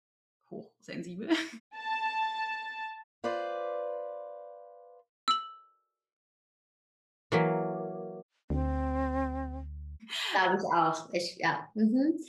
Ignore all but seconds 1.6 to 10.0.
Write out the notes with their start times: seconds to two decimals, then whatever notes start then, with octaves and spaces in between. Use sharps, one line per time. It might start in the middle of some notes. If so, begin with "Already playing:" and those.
1.76 A5
3.24 F4 B4 C5 D5
5.28 E6 F#7
7.32 E3 F#3 A#3
8.50 D2 C4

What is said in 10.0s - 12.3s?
Glaube ich auch. Ich, ja. Mhm.